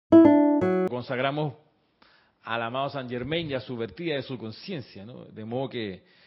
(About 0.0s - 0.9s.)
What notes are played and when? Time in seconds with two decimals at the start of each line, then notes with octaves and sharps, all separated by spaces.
0.12 E4
0.25 D4
0.61 F#3